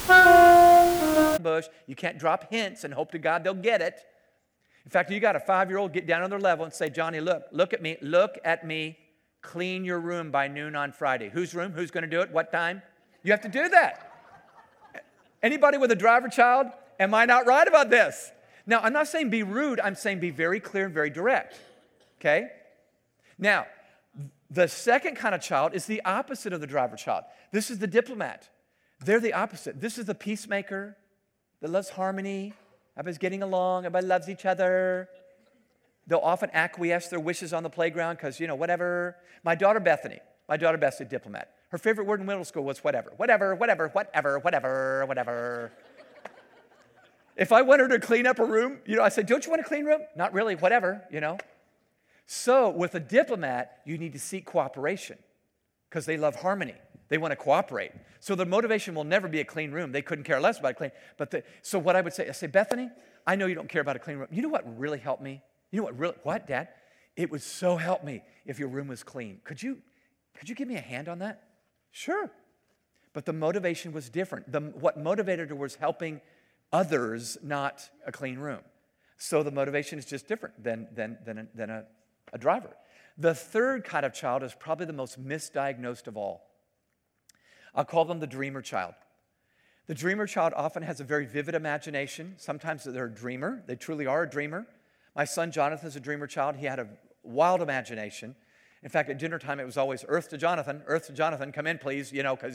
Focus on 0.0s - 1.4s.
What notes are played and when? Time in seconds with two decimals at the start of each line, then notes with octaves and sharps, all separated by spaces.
0.09 F#4
0.25 F4
1.00 D#4
1.16 D#4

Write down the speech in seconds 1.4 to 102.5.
bush. You can't drop hints and hope to God they'll get it. In fact, you got a five year old get down on their level and say, Johnny, look, look at me, look at me. Clean your room by noon on Friday. Whose room? Who's going to do it? What time? You have to do that. Anybody with a driver child? Am I not right about this? Now, I'm not saying be rude, I'm saying be very clear and very direct. Okay? Now, the second kind of child is the opposite of the driver child. This is the diplomat. They're the opposite. This is the peacemaker that loves harmony. Everybody's getting along. Everybody loves each other. They'll often acquiesce their wishes on the playground because, you know, whatever. My daughter Bethany, my daughter Bethany, diplomat. Her favorite word in middle school was whatever, whatever, whatever, whatever, whatever, whatever. if I want her to clean up a room, you know, I said, Don't you want a clean room? Not really, whatever, you know. So with a diplomat, you need to seek cooperation because they love harmony. They want to cooperate. So the motivation will never be a clean room. They couldn't care less about a clean. But the, so what I would say, I say, Bethany, I know you don't care about a clean room. You know what really helped me? You know what really? What, Dad? It would so help me if your room was clean. Could you, could you give me a hand on that? Sure. But the motivation was different. The, what motivated her was helping others, not a clean room. So the motivation is just different than, than, than, a, than a, a driver. The third kind of child is probably the most misdiagnosed of all. I'll call them the dreamer child. The dreamer child often has a very vivid imagination. Sometimes they're a dreamer, they truly are a dreamer, My son Jonathan's a dreamer child. He had a wild imagination. In fact, at dinner time, it was always Earth to Jonathan, Earth to Jonathan, come in, please, you know, because